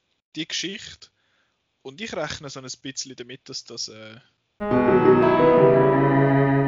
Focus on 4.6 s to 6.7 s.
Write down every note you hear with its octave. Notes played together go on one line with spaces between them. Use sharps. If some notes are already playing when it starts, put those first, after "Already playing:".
Already playing: G#3
B2
D#3 F#3
F#3
E4
B3
C#3 G3
E4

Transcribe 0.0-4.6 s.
die Geschichte. Und ich rechne so ein bisschen damit, dass das äh,